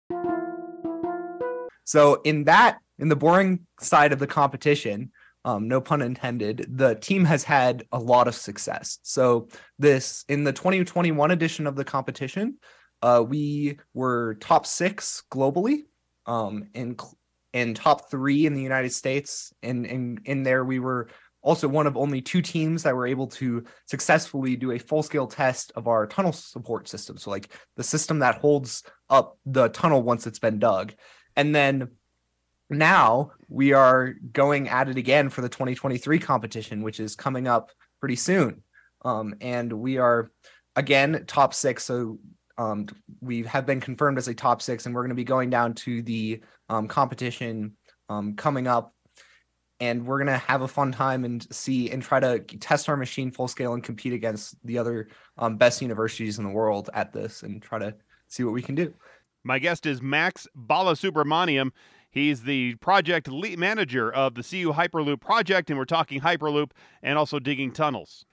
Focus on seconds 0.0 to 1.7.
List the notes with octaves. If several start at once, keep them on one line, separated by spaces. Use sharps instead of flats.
F4
F4
E4
E4
F4
B4